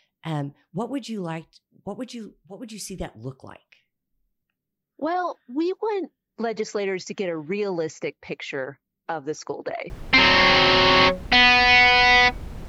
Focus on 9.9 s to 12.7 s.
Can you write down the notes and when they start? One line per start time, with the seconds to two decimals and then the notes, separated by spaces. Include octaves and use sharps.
10.14 F#3 C4
11.33 B3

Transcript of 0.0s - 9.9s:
Um, what would you like? What would you what would you see that look like? Well, we want legislators to get a realistic picture of the school day.